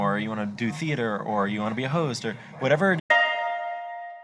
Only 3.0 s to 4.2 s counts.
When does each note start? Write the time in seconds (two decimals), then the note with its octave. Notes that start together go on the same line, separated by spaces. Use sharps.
3.10 D#5 F5 A#5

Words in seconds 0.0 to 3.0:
or you want to do theater or you want to be a host or whatever it